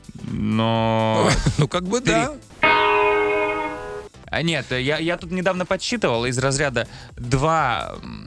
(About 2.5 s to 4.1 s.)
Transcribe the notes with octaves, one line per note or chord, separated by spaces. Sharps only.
B2 G#3 D#4